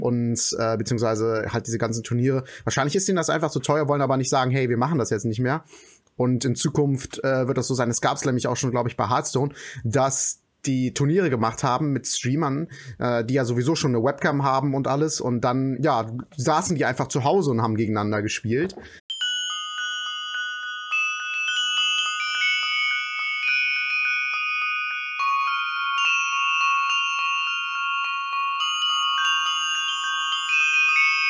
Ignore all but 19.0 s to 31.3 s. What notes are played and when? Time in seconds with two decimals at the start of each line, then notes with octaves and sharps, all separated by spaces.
19.10 G7
19.21 F#6 F#7
19.50 D#6
19.78 F#6
20.06 D#6
20.34 F#6
20.63 F#6
20.91 D#6 E7
21.20 F#6
21.34 E7
21.48 F#6 G7
21.56 F#7
21.77 D#6 F#7
21.98 G7
22.06 D#6
22.20 D7
22.35 F#6
22.41 C#7
22.63 D#6
22.91 F#6
23.19 D#6
23.43 D#7
23.48 F#6 D7
23.76 F#6
23.90 D#7
24.05 F#6
24.34 D#6
24.62 D#6
24.91 F#6
25.19 C#6
25.47 F6
25.76 F6
25.98 F7
26.05 C#6 E7
26.32 C#6
26.61 C#6
26.90 F6 F7
27.19 C#6
27.47 F6
27.75 F6
28.04 C#6
28.33 C#6
28.60 D#6 F#7
28.82 F#7
28.90 D#6
29.03 F#7
29.18 G6
29.25 F7
29.46 D#6 F#7
29.75 G6
29.88 G7
30.04 G6
30.32 D#6 G7
30.49 D#7
30.53 E7
30.60 D#6
30.74 D#7
30.89 D#6
30.96 C#7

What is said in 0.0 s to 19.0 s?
und äh, beziehungsweise halt diese ganzen Turniere. Wahrscheinlich ist ihnen das einfach zu teuer, wollen aber nicht sagen, hey, wir machen das jetzt nicht mehr. Und in Zukunft äh, wird das so sein. Es gab es nämlich auch schon, glaube ich, bei Hearthstone, dass die Turniere gemacht haben mit Streamern, äh, die ja sowieso schon eine Webcam haben und alles. Und dann, ja, saßen die einfach zu Hause und haben gegeneinander gespielt.